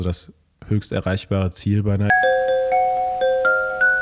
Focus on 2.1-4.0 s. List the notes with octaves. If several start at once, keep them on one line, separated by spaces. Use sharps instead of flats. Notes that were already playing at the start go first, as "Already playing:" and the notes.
Already playing: F#5 G#6
C5
C5
F#5
F#5
C5
D#5 F6
F#5
F#6